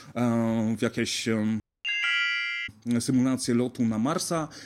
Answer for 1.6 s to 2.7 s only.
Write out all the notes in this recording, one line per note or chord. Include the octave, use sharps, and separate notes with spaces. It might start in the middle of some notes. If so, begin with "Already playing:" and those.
G#6 C7 E7 F7
F6 B6 D7 F#7